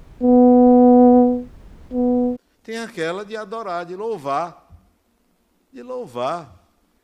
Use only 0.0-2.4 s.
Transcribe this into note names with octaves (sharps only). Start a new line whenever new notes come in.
B3
B3